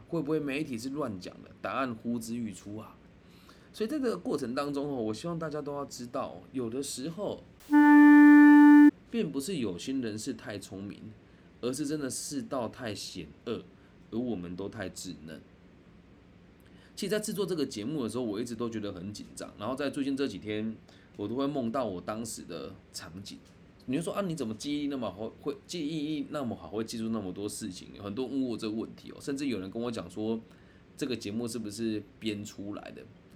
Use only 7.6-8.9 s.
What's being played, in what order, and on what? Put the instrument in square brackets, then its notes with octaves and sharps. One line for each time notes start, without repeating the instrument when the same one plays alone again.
[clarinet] D4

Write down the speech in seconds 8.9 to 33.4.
并不是有心人士太聪明，而是真的世道太险恶，而我们都太稚嫩。其实，在制作这个节目的时候，我一直都觉得很紧张，然后在最近这几天。我都会梦到我当时的场景，你就说啊，你怎么记忆那么好，会记忆那么好，会记住那么多事情？很多问我这个问题哦，甚至有人跟我讲说，这个节目是不是编出来的？